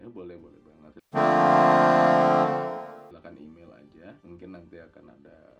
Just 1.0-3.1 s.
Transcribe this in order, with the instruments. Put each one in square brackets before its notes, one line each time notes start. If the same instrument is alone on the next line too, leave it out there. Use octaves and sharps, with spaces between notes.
[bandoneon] D3 F3 A3 A#3 C4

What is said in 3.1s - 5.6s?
Silakan email aja. Mungkin nanti akan ada